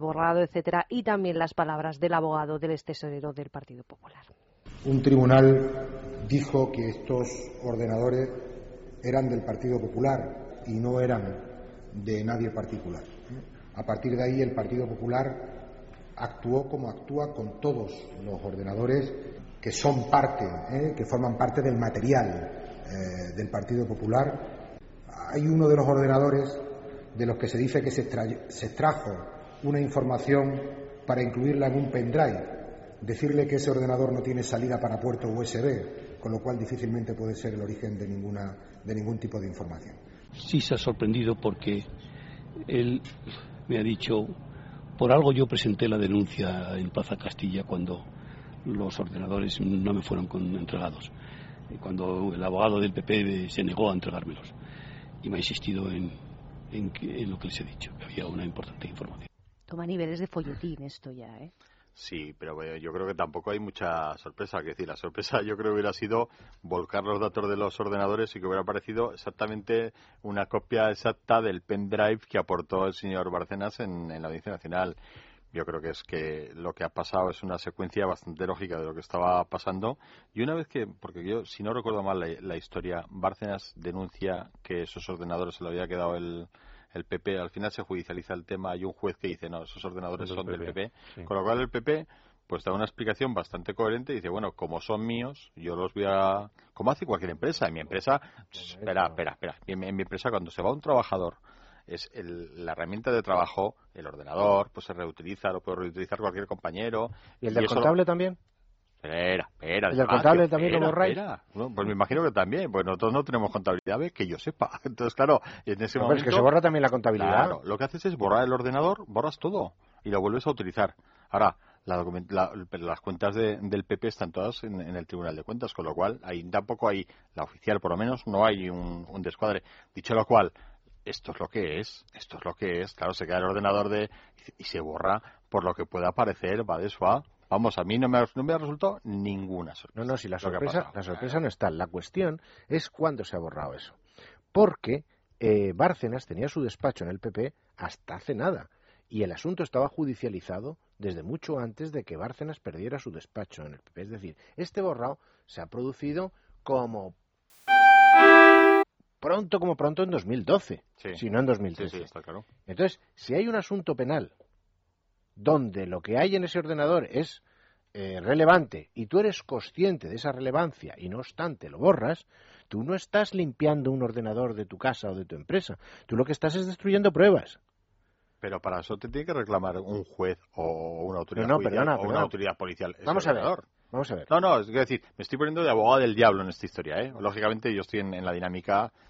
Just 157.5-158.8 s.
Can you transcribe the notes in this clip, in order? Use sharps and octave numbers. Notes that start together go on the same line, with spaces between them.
G5
E4 G4